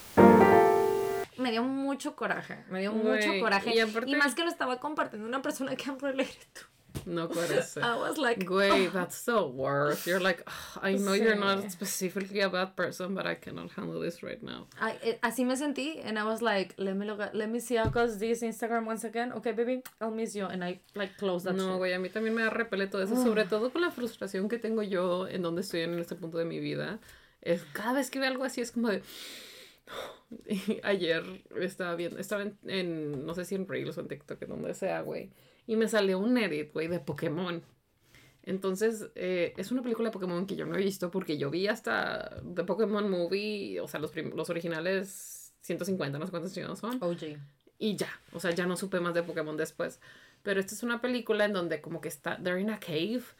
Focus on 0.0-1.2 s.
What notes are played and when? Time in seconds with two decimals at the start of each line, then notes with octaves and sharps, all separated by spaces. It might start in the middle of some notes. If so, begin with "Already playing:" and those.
0.17 G2 F3 A#3 A#4
0.29 A4
0.40 G4
0.51 F4 A4